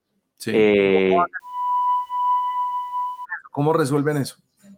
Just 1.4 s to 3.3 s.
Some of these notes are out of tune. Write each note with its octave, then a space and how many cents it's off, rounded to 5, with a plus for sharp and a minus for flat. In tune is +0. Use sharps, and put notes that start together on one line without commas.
B5 +5